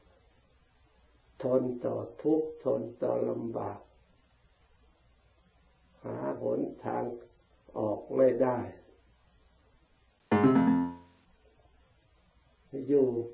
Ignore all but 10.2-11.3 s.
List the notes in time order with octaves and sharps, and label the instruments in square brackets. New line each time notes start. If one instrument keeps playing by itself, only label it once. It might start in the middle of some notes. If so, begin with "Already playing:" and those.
[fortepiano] G#2
C3
F2
F2